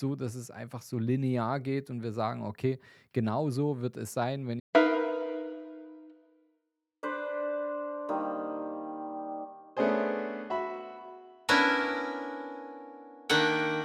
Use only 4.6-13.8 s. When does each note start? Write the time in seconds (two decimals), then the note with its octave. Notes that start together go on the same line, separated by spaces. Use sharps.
4.75 D#4 A#4 B4 E5 F5
7.03 D4 B4 C5 D5
8.09 D#3 G3 A#3
9.77 A3 B3 C#4 D4 G#4 C5
10.50 F#4 E5 B5
11.49 B3 C#4 D4 E4 A#4 E5
13.29 D#3 A#3 D4 E5 F#5 G5